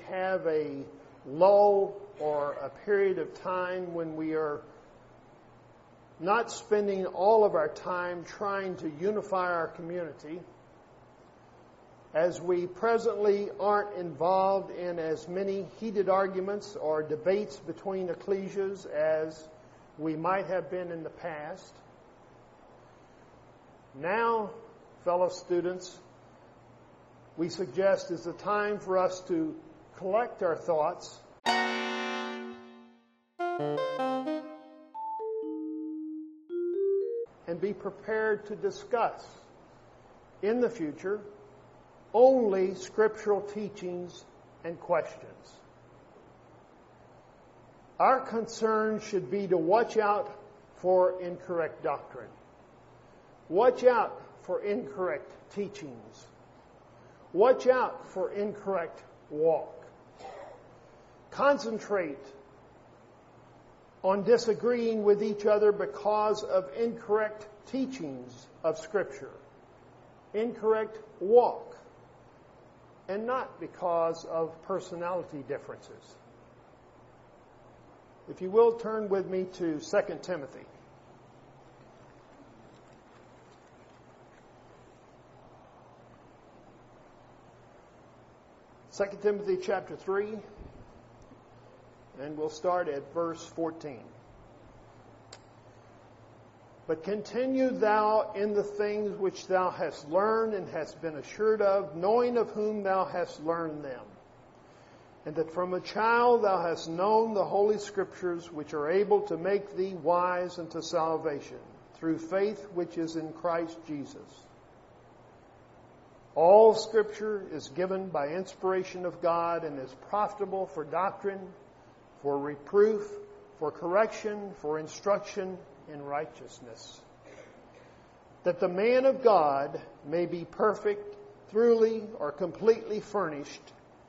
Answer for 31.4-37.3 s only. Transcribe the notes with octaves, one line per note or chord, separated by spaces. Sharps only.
A#3 C4 D4 F#4 F#5 A#5
F4
D3
C5
C4
D#4
A5
A4
D#4
F4
G4
A#4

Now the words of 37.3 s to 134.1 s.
and be prepared to discuss in the future only scriptural teachings and questions. Our concern should be to watch out for incorrect doctrine. Watch out for incorrect teachings. Watch out for incorrect walk. Concentrate on disagreeing with each other because of incorrect teachings of Scripture, incorrect walk, and not because of personality differences. If you will, turn with me to 2 Timothy. Second Timothy chapter 3, and we'll start at verse 14. But continue thou in the things which thou hast learned and hast been assured of, knowing of whom thou hast learned them and that from a child thou hast known the holy scriptures which are able to make thee wise unto salvation through faith which is in Christ Jesus. All scripture is given by inspiration of God and is profitable for doctrine, for reproof, for correction, for instruction in righteousness. That the man of God may be perfect, truly or completely furnished